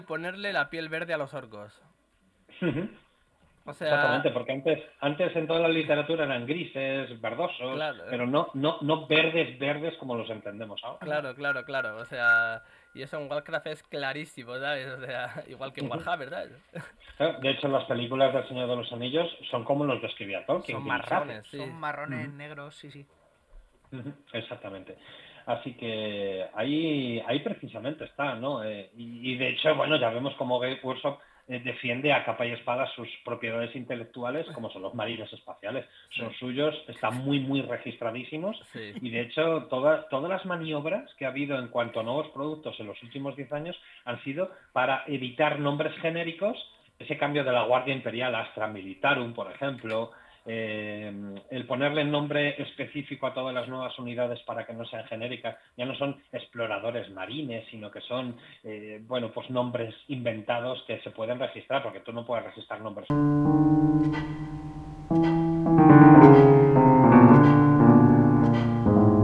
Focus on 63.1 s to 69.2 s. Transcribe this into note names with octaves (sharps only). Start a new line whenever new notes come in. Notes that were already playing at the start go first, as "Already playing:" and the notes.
Already playing: D3
D#3
E3
E3
D#3
D3
D#3
C3
C#3
C3
A#2
B2
A#2
D3
A#2
B2
A#2
G#2
A2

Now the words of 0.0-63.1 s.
ponerle la piel verde a los orcos. O sea, Exactamente, porque antes, antes en toda la literatura eran grises, verdosos, Claro. pero no, no, no verdes, verdes como los entendemos ahora. claro, claro, claro. O sea, y eso en Warcraft es clarísimo, ¿sabes? O sea, igual que en Warhammer, ¿sabes? Claro, De hecho, las películas del Señor de los Anillos son como los describía Tolkien. Son marrones, sí. Son marrones, negros, sí, sí. Exactamente. Así que ahí, ahí precisamente está, ¿no? Eh, y, y de hecho, bueno, ya vemos cómo Game Workshop eh, defiende a capa y espada sus propiedades intelectuales, como son los marines espaciales. Son suyos, están muy, muy registradísimos. Sí. Y de hecho, todas, todas las maniobras que ha habido en cuanto a nuevos productos en los últimos 10 años han sido para evitar nombres genéricos, ese cambio de la Guardia Imperial a Astra Militarum, por ejemplo, eh, el ponerle nombre específico a todas las nuevas unidades para que no sean genéricas, ya no son exploradores marines, sino que son, eh, bueno, pues nombres inventados que se pueden registrar, porque tú no puedes registrar nombres